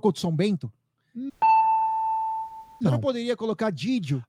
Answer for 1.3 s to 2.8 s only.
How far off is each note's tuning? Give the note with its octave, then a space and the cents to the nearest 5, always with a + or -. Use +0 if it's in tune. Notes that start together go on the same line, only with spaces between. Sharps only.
A5 +10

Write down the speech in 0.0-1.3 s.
contra o São Bento? Você